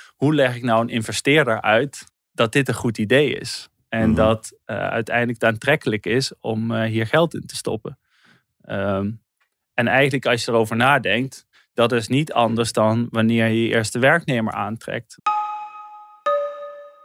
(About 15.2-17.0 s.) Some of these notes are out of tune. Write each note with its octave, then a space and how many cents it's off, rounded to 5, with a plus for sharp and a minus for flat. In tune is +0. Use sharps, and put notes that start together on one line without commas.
G#5 +25 D#6 +15
D5 -25 D#6 +0